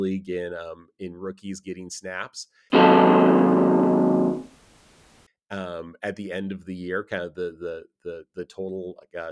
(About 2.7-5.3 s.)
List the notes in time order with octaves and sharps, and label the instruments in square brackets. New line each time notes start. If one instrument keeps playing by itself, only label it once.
[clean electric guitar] D#2 C3 F#3 G#3 C#4 A4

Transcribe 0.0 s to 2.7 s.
league in um, in rookies getting snaps